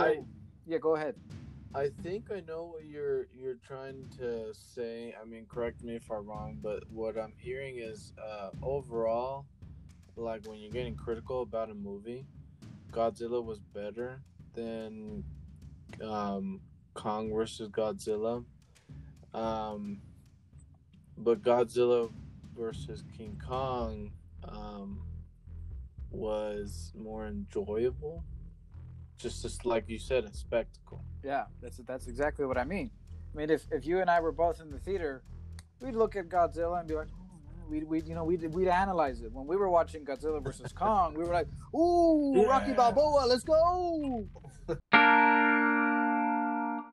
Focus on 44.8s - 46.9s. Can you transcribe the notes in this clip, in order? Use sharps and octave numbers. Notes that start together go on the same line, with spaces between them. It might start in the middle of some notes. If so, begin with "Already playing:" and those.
A#3 D4 A#4